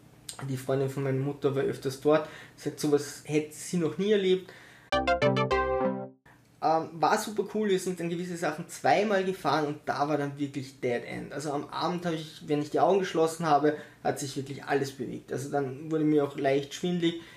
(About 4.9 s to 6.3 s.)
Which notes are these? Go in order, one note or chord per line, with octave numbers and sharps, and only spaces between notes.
C2 D5 G5
C5 F5
C3 G3 A4 D5
A4 D5
C2 G4 C5
C3 G3